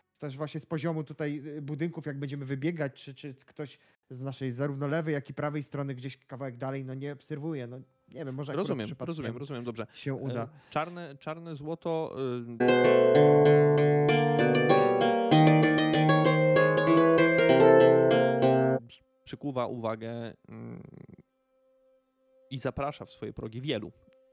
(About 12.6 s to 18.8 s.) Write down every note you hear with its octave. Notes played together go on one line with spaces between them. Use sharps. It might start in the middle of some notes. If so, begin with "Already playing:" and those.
Already playing: B2 G#3
C5
A3
D3
D3
D3
A#3 D5
B2 D5
D5
G3 C#5
A#3
D#3 D#5
D5
D#3 D5
D#5
D#3 D5
C#5
D#3 C5
G#3 C#5
C#5
E3
B4
E3 C5
A#4
C3
A4
C3
A#3
C3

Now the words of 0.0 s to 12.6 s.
też właśnie z poziomu tutaj e, budynków, jak będziemy wybiegać, czy, czy ktoś z naszej zarówno lewej, jak i prawej strony gdzieś kawałek dalej, no nie obserwuje, no nie wiem, może Rozumiem, rozumiem, rozumiem, dobrze. się uda. E, Czarne, czarne złoto